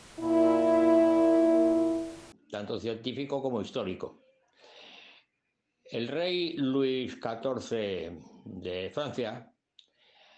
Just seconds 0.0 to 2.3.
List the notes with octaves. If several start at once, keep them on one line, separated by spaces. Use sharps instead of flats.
A#2 E4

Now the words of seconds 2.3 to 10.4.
tanto científico como histórico. El rey Luis XIV de Francia,